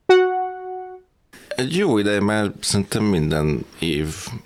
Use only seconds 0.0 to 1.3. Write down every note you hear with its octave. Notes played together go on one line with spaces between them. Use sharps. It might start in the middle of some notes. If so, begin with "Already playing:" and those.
F#4 F#5